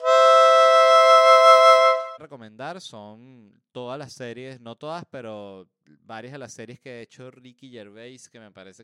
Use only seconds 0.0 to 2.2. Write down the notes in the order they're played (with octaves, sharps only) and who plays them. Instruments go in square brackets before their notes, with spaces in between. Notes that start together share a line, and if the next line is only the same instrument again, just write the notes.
[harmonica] C5 E5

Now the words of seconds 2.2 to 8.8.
recomendar son todas las series, no todas, pero varias de las series que ha hecho Ricky Gervais, que me parece